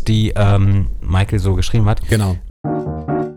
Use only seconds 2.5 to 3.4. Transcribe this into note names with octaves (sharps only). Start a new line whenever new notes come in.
D#3 A#3 D4 F#4
D#2
D#3 A#3 D4 F#4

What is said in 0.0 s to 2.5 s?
die ähm, Michael so geschrieben hat. Genau.